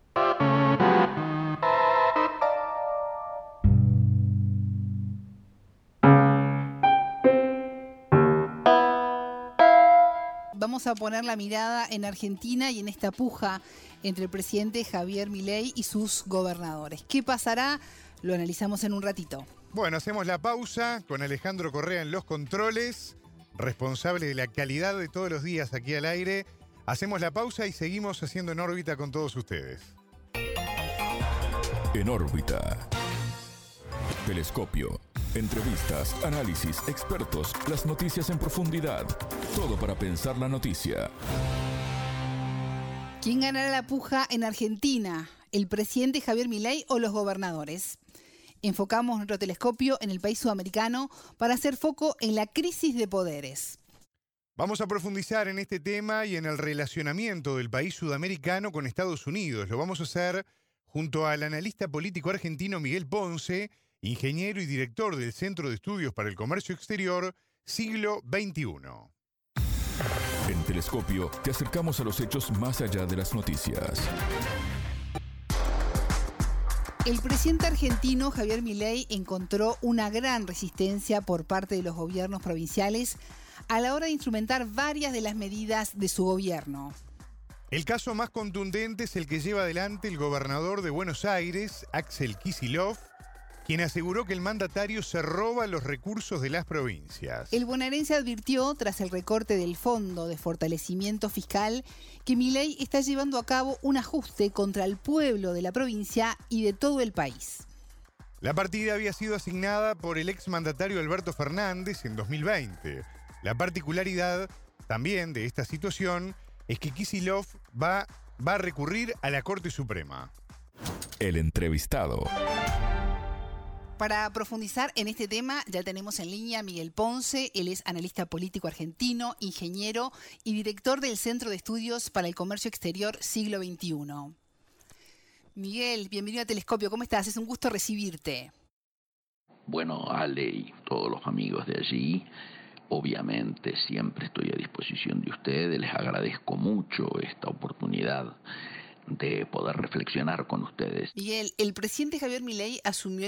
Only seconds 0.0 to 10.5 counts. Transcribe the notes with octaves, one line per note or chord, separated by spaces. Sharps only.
F4 G4 C5 D5 E5
C#3 A3 C#4
F3 F#3 G#3 B3 F#4 G4
D#3
B4 C5 E5 A5 A#5
D#4 A#4 C5 B5 E6
D5 D#5 F5 A5 A#5 D6
G2 B2
C#2
G5
C4
D#2
B3 E4
E4 F5